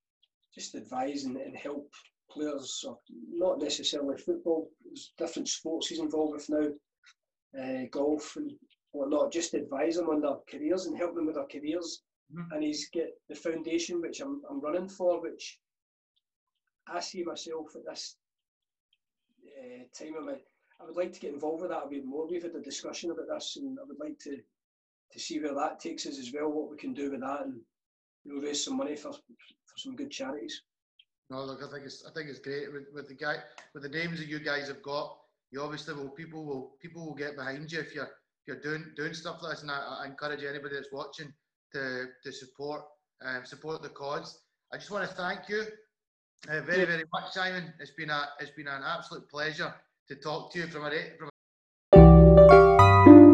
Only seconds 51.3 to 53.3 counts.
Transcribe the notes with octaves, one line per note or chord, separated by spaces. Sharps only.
C2 E3 F#4 G4 D5
D5
G4 F5 C#6
G2 B5 D#6 B6
D4 D#4 F4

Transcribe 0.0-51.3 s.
just advise and, and help players, not necessarily football. There's different sports he's involved with now, uh, golf and whatnot. Just advise them on their careers and help them with their careers. Mm-hmm. And he's got the foundation which I'm, I'm running for, which I see myself at this uh, time of my. I would like to get involved with that a bit more. We've had a discussion about this, and I would like to to see where that takes us as well. What we can do with that, and you know, raise some money for for some good charities. No, look, I think it's I think it's great with, with the guy with the names that you guys have got. You obviously will people will people will get behind you if you're if you're doing doing stuff like this. And I, I encourage anybody that's watching to to support um, support the cause. I just want to thank you uh, very very much, Simon. It's been a it's been an absolute pleasure to talk to you from a from